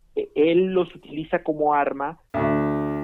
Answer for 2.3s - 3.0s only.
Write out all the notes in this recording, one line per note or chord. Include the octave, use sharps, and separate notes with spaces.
D2